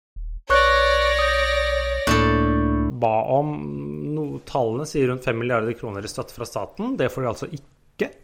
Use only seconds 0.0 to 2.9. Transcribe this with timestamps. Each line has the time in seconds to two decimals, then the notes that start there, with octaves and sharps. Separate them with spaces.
0.16 D#1
0.50 B1 B4 C#5 D5 C#6 F#6 A#6
1.19 D#6 G6
2.07 C#2 A2 A#3 D4 A4 C#6 G6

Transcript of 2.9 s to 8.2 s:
ba om no, Tallene sier rundt 5 milliarder kroner i støtte fra staten. Det får de altså ikke.